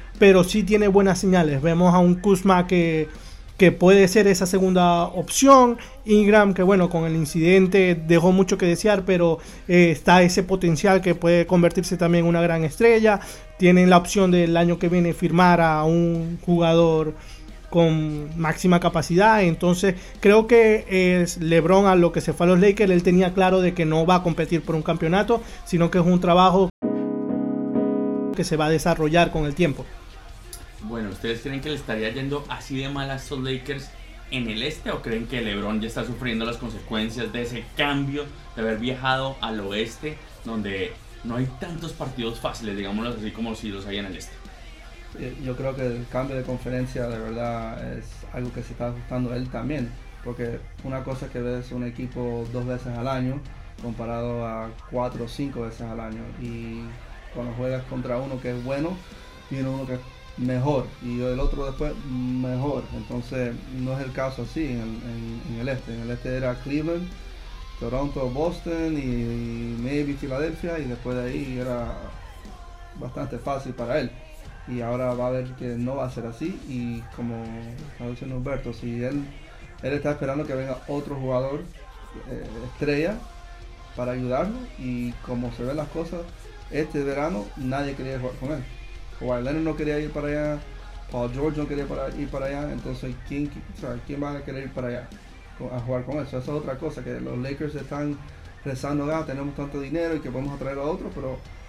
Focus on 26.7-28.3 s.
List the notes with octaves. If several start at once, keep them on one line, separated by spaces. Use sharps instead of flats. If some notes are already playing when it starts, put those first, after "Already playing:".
C#3 G#3 B3 D#4
C#3 G#3 B3 D#4
C#3 G#3 B3 D#4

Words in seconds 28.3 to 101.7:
que se va a desarrollar con el tiempo. Bueno, ¿ustedes creen que le estaría yendo así de mal a estos Lakers en el este o creen que LeBron ya está sufriendo las consecuencias de ese cambio de haber viajado al oeste donde no hay tantos partidos fáciles, digámoslo así como si los hay en el este? Eh, yo creo que el cambio de conferencia de verdad es algo que se está ajustando él también, porque una cosa que ves un equipo dos veces al año comparado a cuatro o cinco veces al año y cuando juegas contra uno que es bueno, tiene uno que es mejor y el otro después mejor, entonces no es el caso así en, el este, en el este era Cleveland, Toronto, Boston y, y maybe Filadelfia y después de ahí era bastante fácil para él y ahora va a ver que no va a ser así y como está diciendo Humberto, si él, él está esperando que venga otro jugador eh, estrella para ayudarlo y como se ven las cosas, este verano nadie quería jugar con él. Kawhi Leonard no quería ir para allá, Paul George no quería ir para allá, entonces ¿quién, ¿quién va a querer ir para allá a jugar con él? Eso es otra cosa, que los Lakers están rezando, ah, tenemos tanto dinero y que podemos atraer a otro, pero